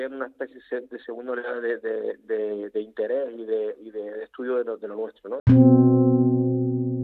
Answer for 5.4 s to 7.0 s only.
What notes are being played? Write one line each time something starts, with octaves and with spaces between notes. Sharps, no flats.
B2 C4